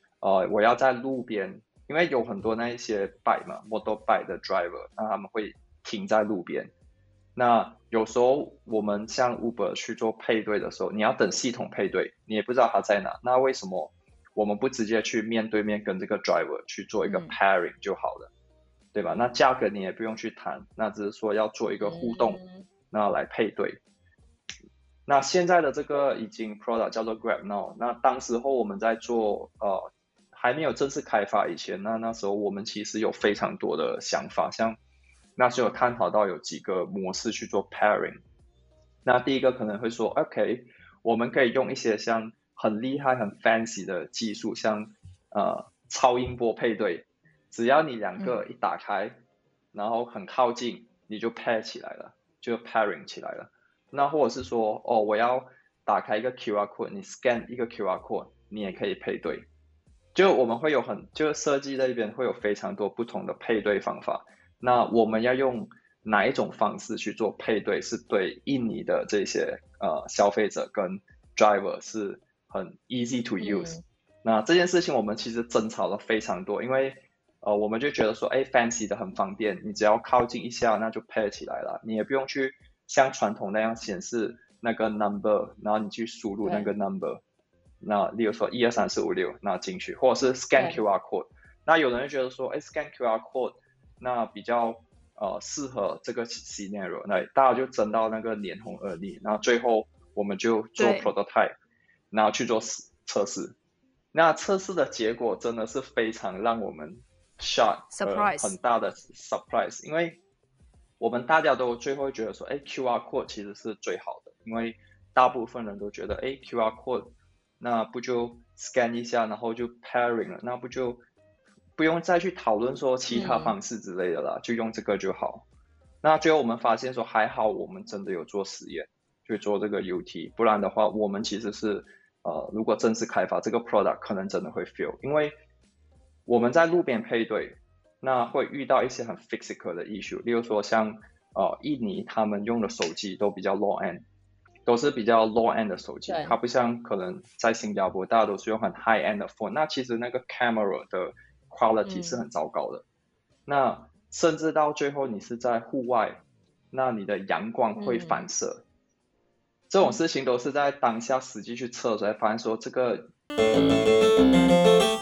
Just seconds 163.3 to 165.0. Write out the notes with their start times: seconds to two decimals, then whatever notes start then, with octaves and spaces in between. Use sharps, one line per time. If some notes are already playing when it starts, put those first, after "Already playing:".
Already playing: D4
163.38 A2
163.54 A1
163.70 A2
163.86 A2
164.01 A3
164.17 C2
164.33 F3
164.49 F3
164.65 A3
164.80 A3 G4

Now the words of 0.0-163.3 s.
呃，我要在路边，因为有很多那一些 bike 嘛，motor bike 的 driver，那他们会停在路边。那有时候我们像 Uber 去做配对的时候，你要等系统配对，你也不知道他在哪。那为什么 我们不直接去面对面跟这个 driver 去做一个嗯 pairing 就好了，对吧？那价格你也不用去谈，那只是说要做一个互动，嗯那来配对。那现在的这个已经 product 叫做 Grab Now，那当时候我们在做呃 还没有正式开发以前，那那时候我们其实有非常多的想法，像 那时候有探讨到有几个模式去做 pairing。那第一个可能会说，OK，我们可以用一些像很厉害、很 fancy 的技术，像 呃超音波配对，只要你两个一打开，然后很靠近，你就 pair 起来了，就 pairing 起来了。那或者是说，哦，我要 打开一个 QR code，你 scan 一个 QR code，你也可以配对。就我们会有很，就是设计那边会有非常多不同的配对方法。那我们要用哪一种方式去做配对，是对印尼的这些呃消费者跟 driver 是很 easy to use、嗯 那这件事情我们其实争吵了非常多，因为 呃我们就觉得说，哎，fancy 的很方便，你只要靠近一下，那就 pair 起来了，你也不用去 像传统那样显示那个 number，然后你去输入那个 number。那例如说一二三四五六，那进去，或者是 scan QR code。那有人就觉得说，哎，scan QR code 那比较 呃适合这个 scenario，那大家就争到那个脸红耳立，然后最后我们就做 prototype，然后去做试测试。那测试的结果真的是非常让我们 shock，Surprise 呃、很大的 surprise，因为 我们大家都最后觉得说，哎，QR code 其实是最好的，因为 大部分人都觉得，哎，QR code 那不就 scan 一下，然后就 pairing 了，那不就 不用再去讨论说其他嗯方式之类的啦，就用这个就好。那最后我们发现说，还好我们真的有做实验，去做这个 UT，不然的话，我们其实是 呃，如果正式开发这个 product，可能真的会 fail，因为 我们在路边配对，那会遇到一些很 physical 的 issue，例如说像 呃印尼他们用的手机都比较 low end，都是比较 low end 的手机，它不像可能在新加坡大家都是用很 high end 的 phone，那其实那个 camera 的 quality 嗯是很糟糕的。那甚至到最后你是在户外，那你的阳光会反射，这种事情都是在当下实际去测出来发现说这个